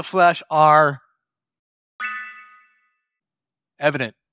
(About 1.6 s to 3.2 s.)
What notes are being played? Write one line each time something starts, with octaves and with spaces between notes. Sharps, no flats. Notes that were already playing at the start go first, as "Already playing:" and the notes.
D#6 F#6 A6 B6 C#7 E7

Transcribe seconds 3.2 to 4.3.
evident,